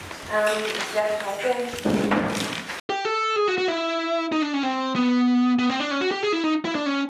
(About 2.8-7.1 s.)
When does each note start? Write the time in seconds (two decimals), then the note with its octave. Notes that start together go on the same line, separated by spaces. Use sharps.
2.90 G4
3.05 A4
3.36 G#4
3.48 F#4
3.58 F#4
3.68 E4
4.32 D#4
4.42 D4
4.54 C#4
4.63 C4
4.95 B3
5.59 B3
5.70 C4
5.80 D4
5.91 C#4
6.01 F#4
6.11 G4
6.23 G#4
6.32 E4
6.44 D#4
6.65 E4
6.75 D4
6.86 C#4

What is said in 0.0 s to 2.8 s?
Ähm, ich werde heute